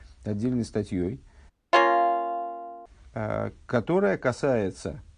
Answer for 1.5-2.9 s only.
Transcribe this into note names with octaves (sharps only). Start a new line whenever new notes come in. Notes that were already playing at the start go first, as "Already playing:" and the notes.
A#3 C#4 F4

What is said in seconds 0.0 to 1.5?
отдельной статьей,